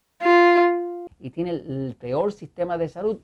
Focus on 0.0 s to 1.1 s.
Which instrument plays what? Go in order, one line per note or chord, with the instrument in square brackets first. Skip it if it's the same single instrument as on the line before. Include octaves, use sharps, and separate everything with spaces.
[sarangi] F4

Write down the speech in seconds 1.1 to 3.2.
y tiene el peor sistema de salud